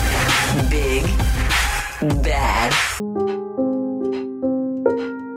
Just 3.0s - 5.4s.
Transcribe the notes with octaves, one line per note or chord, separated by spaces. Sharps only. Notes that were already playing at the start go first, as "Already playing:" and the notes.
Already playing: G#3
G4
C4
G4
C4
A#4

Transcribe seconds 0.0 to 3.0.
Big, bad,